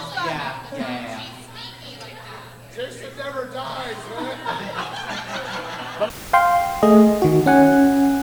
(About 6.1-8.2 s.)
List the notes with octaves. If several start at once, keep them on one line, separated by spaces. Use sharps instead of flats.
F5 G5 C6
A3 G#4 D#5
D#3 F#4
C#4 F#5 G#5